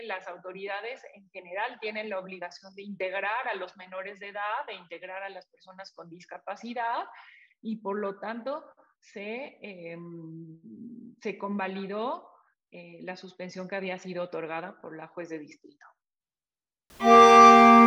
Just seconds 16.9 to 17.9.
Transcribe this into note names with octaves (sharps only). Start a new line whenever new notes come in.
A#3 G4 D6